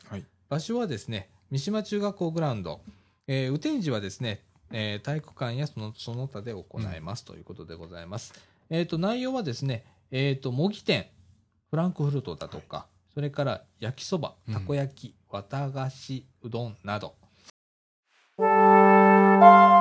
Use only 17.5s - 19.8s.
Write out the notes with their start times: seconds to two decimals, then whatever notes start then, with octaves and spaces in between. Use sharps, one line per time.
18.39 G3 A4
19.41 F5 C6